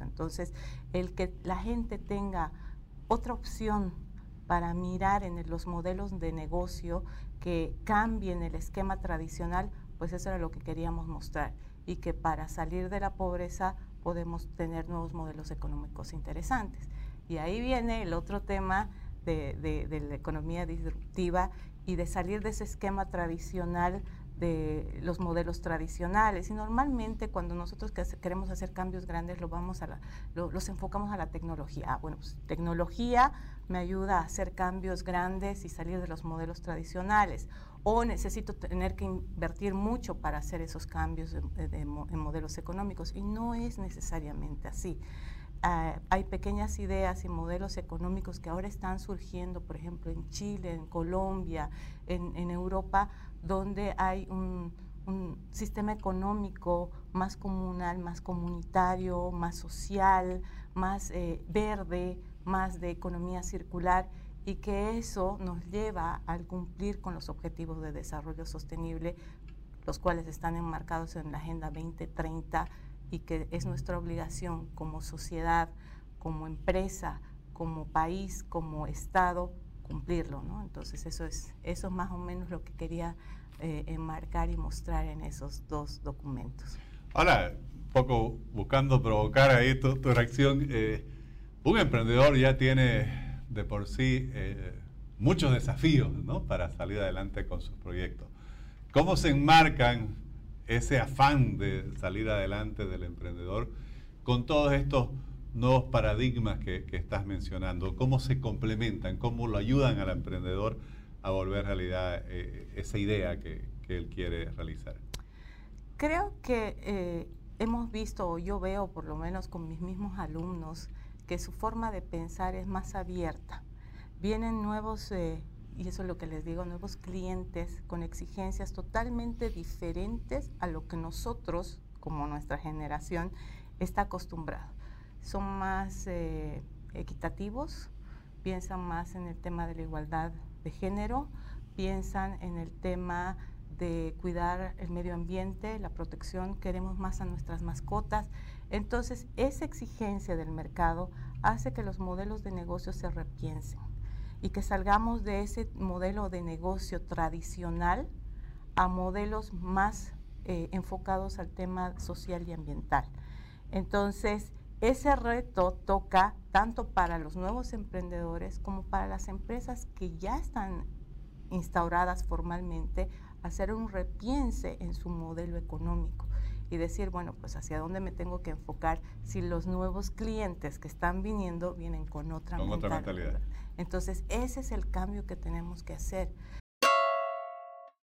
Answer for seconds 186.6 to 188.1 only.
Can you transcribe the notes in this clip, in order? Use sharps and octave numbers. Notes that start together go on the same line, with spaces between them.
C#5 E5 F5